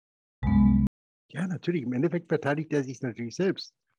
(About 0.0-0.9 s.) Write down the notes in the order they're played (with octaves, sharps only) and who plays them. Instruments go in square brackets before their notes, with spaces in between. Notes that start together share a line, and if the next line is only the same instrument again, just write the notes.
[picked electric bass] C2 F#2 [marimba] G#3 B3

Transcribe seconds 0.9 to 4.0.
Ja, natürlich. Im Endeffekt verteidigt er sich natürlich selbst.